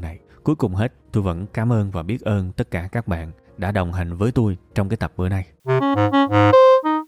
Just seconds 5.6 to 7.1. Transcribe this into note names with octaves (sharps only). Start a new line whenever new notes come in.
C3
C#4
G#2
C#4
G#2
C5
D#4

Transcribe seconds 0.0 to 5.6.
này. Cuối cùng hết, tôi vẫn cảm ơn và biết ơn tất cả các bạn đã đồng hành với tôi trong cái tập bữa nay.